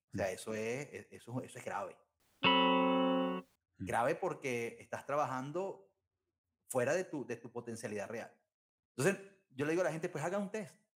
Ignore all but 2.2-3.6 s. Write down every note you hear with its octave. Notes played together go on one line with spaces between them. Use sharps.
F#3 C4 A4 B5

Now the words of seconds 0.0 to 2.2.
O sea, eso es, e, eso, eso es grave.